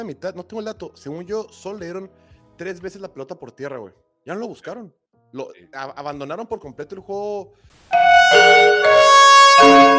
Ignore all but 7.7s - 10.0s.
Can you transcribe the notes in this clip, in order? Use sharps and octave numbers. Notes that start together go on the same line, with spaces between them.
F5 F#5
G#4 A#4 D5
C#5 D#5
C#4 A4 F5